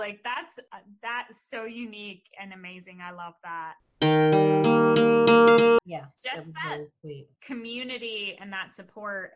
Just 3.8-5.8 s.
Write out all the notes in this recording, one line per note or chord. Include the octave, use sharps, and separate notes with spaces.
D#3 G5
G3
A#3
A#3
A#3
F5
A#3